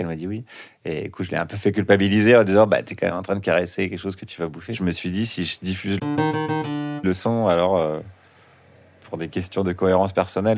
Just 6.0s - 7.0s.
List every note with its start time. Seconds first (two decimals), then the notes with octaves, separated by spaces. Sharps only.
6.02 D3
6.18 D#3
6.33 D#3
6.48 D#3
6.64 D3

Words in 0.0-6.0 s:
Elle m'a dit oui. Et du coup, je l'ai un peu fait culpabiliser en disant, bah, t'es quand même en train de caresser quelque chose que tu vas bouffer. Je me suis dit, si je diffuse